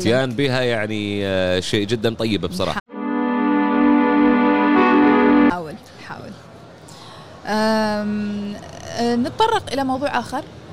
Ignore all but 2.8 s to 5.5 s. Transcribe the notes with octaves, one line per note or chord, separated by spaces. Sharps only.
G#3 B3 D4
F#4
G#4